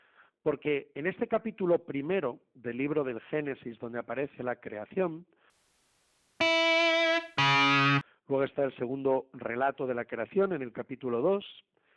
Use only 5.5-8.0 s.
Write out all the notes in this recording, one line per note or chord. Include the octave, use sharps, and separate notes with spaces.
E4
C#3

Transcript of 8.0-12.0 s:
luego está el segundo relato de la creación en el capítulo 2,